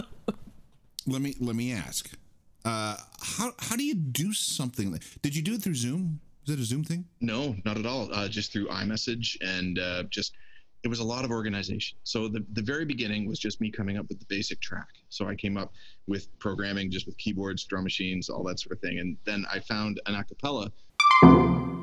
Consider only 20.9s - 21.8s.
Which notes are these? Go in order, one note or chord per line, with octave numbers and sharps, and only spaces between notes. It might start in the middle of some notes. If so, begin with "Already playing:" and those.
D6
C6
D2 C3 F3 B3